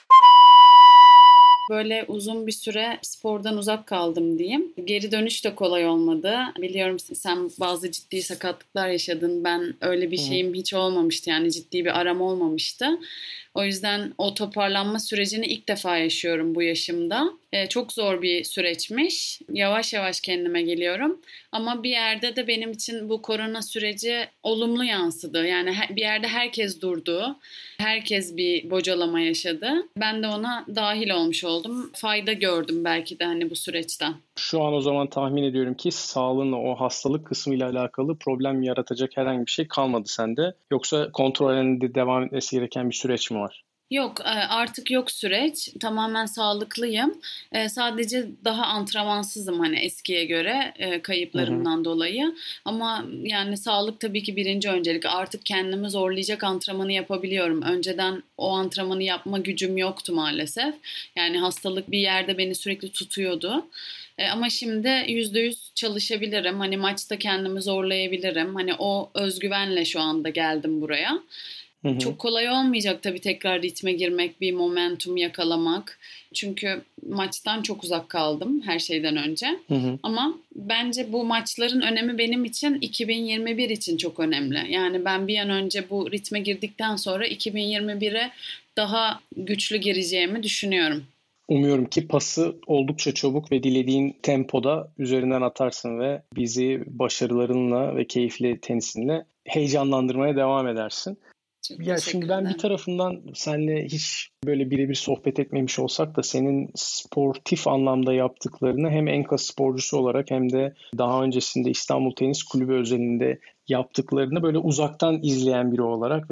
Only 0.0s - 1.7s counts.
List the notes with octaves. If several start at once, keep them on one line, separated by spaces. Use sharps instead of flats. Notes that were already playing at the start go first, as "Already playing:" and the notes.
C6
B5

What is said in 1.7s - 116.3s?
böyle uzun bir süre spordan uzak kaldım diyeyim. Geri dönüş de kolay olmadı. Biliyorum sen bazı ciddi sakatlıklar yaşadın. Ben öyle bir şeyim hiç olmamıştı. Yani ciddi bir aram olmamıştı. O yüzden o toparlanma sürecini ilk defa yaşıyorum bu yaşımda. Ee, çok zor bir süreçmiş. Yavaş yavaş kendime geliyorum. Ama bir yerde de benim için bu korona süreci olumlu yansıdı. Yani bir yerde herkes durdu. Herkes bir bocalama yaşadı. Ben de ona dahil olmuş oldum. Fayda gördüm belki de hani bu süreçten. Şu an o zaman tahmin ediyorum ki sağlığınla o hastalık kısmıyla alakalı problem yaratacak herhangi bir şey kalmadı sende. Yoksa kontrol devam etmesi gereken bir süreç mi var? Yok e, artık yok süreç. Tamamen sağlıklıyım. E, sadece daha antrenmansızım hani eskiye göre e, kayıplarımdan hı hı. dolayı. Ama yani sağlık tabii ki birinci öncelik. Artık kendimi zorlayacak antrenmanı yapabiliyorum. Önceden o antrenmanı yapma gücüm yoktu maalesef. Yani hastalık bir yerde beni sürekli tutuyordu. Ama şimdi yüzde yüz çalışabilirim. Hani maçta kendimi zorlayabilirim. Hani o özgüvenle şu anda geldim buraya. Hı hı. Çok kolay olmayacak tabii tekrar ritme girmek, bir momentum yakalamak. Çünkü maçtan çok uzak kaldım her şeyden önce. Hı hı. Ama bence bu maçların önemi benim için 2021 için çok önemli. Yani ben bir an önce bu ritme girdikten sonra 2021'e daha güçlü gireceğimi düşünüyorum. Umuyorum ki pası oldukça çabuk ve dilediğin tempoda üzerinden atarsın ve bizi başarılarınla ve keyifli tenisinle heyecanlandırmaya devam edersin. Çok ya şimdi ben bir tarafından seninle hiç böyle birebir sohbet etmemiş olsak da senin sportif anlamda yaptıklarını hem Enka sporcusu olarak hem de daha öncesinde İstanbul Tenis Kulübü özelinde yaptıklarını böyle uzaktan izleyen biri olarak